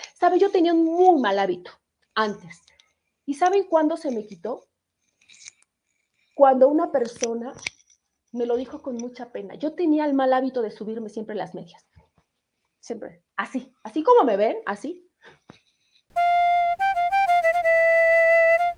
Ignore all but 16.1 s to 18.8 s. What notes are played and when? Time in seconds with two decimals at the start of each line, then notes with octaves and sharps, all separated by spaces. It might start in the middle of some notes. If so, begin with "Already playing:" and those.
16.16 F5
16.80 G5
16.95 F5
17.11 G5
17.27 F5
17.43 E5
17.53 F5
17.63 E5
18.59 F5